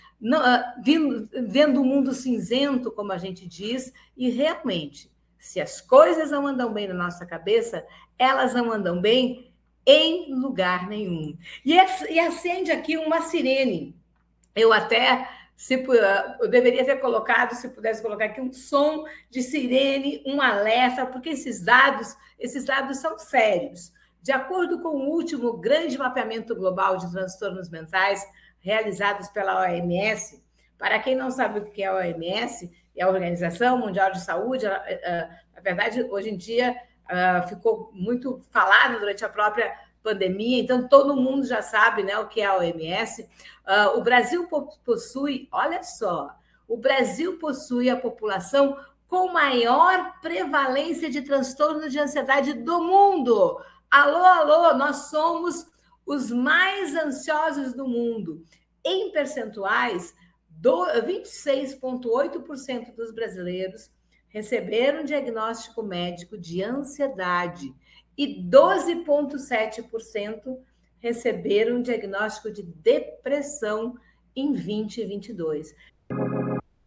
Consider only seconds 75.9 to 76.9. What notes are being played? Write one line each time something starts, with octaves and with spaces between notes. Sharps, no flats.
C3 F3 G#3 B3 C#4 G#4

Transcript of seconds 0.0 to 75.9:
não, ah, vendo, vendo o mundo cinzento, como a gente diz, e realmente, se as coisas não andam bem na nossa cabeça, elas não andam bem em lugar nenhum. E, e acende aqui uma sirene. Eu até se, eu deveria ter colocado, se pudesse colocar aqui um som de sirene, um alerta, porque esses dados, esses dados são sérios. De acordo com o último grande mapeamento global de transtornos mentais, realizados pela OMS. Para quem não sabe o que é a OMS, é a Organização Mundial de Saúde, na verdade, hoje em dia ficou muito falado durante a própria pandemia, então todo mundo já sabe né, o que é a OMS. O Brasil possui, olha só, o Brasil possui a população com maior prevalência de transtorno de ansiedade do mundo. Alô, alô, nós somos os mais ansiosos do mundo. Em percentuais, 26,8% dos brasileiros receberam diagnóstico médico de ansiedade e 12,7% receberam diagnóstico de depressão em 2022.